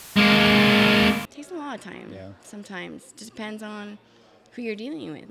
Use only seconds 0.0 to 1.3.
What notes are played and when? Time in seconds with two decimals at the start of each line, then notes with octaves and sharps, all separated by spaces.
0.17 G#3 A#3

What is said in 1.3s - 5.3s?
takes a lot of time. Yeah. Sometimes just depends on who you're dealing with.